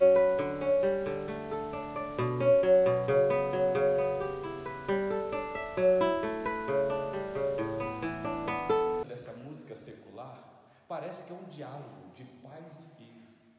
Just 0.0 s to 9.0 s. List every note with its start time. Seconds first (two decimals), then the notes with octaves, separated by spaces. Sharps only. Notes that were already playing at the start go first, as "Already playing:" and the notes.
Already playing: F#3 C#4 F#4
0.16 B4
0.39 D3
0.61 C#4
0.83 G3
1.06 D3
1.28 A3
1.51 A4
1.73 D4
1.96 D5
2.19 B2
2.40 C#4
2.63 F#3
2.86 B2
3.08 C#3
3.30 B3
3.53 F#3
3.75 C#3
3.98 B3
4.20 G4
4.43 E4
4.66 B4
4.88 G3
5.10 A4
5.32 D4
5.55 E5
5.77 F#3
6.01 E4
6.23 A3
6.46 B4
6.68 C#3
6.90 D4
7.13 G3
7.35 C#3
7.58 A2
7.80 B3
8.02 E3
8.25 D4
8.48 B3
8.70 A4